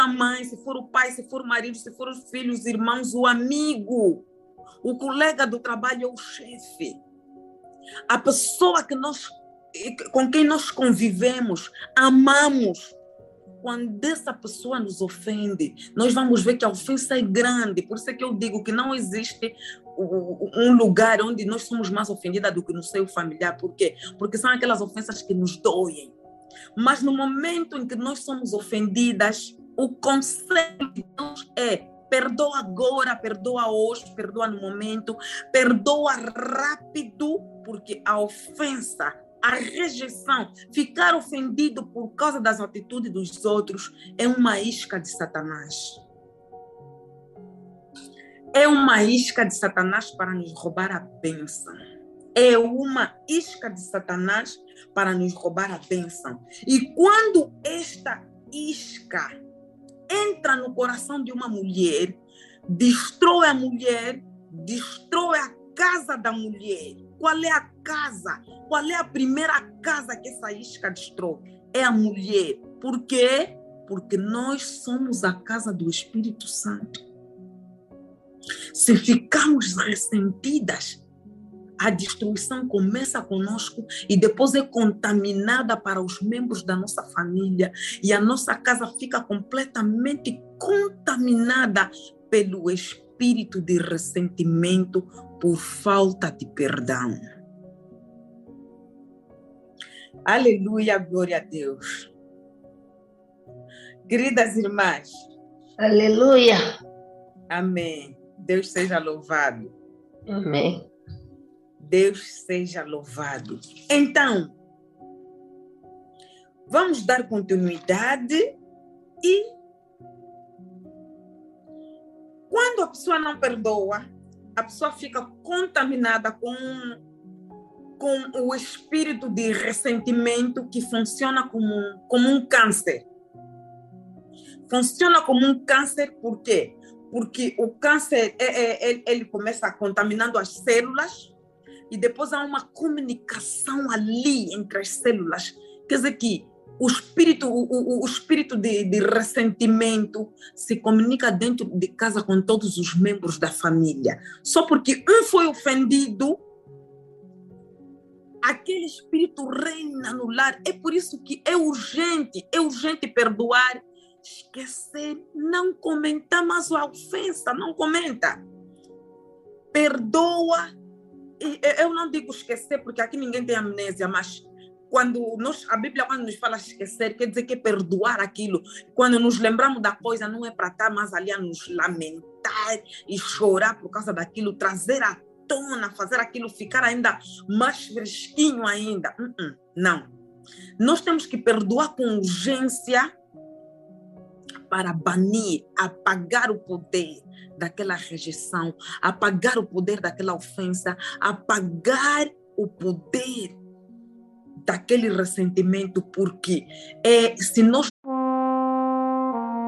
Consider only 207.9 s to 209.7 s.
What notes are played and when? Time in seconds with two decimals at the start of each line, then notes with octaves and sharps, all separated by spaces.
208.07 C4
209.33 A#3